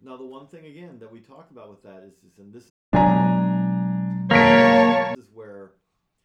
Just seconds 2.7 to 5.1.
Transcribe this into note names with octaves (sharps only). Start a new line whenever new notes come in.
B2 F#3 G#3 D4 G#5 A#5
E1 A#3 C#5 A5 B6 D7